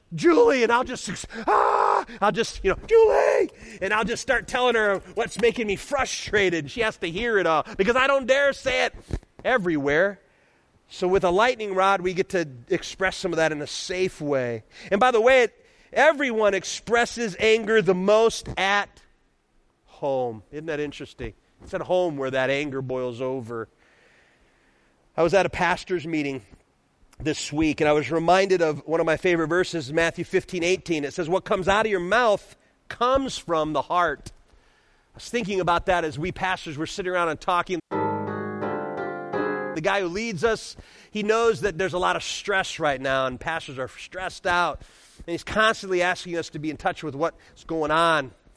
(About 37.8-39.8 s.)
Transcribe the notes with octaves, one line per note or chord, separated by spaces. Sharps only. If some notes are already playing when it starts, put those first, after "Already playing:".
G#2 D#3 G3 G4 A4
F#4 G#4
D3 G3 C4 F4 G4
F4 G4
D3 G3 C4 F#4 G#4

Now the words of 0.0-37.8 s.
Julie, and I'll just, ah, I'll just, you know, Julie, and I'll just start telling her what's making me frustrated. She has to hear it all because I don't dare say it everywhere. So with a lightning rod, we get to express some of that in a safe way. And by the way, everyone expresses anger the most at home. Isn't that interesting? It's at home where that anger boils over. I was at a pastor's meeting this week, and I was reminded of one of my favorite verses, Matthew 15, 18. It says, What comes out of your mouth comes from the heart. I was thinking about that as we pastors were sitting around and talking.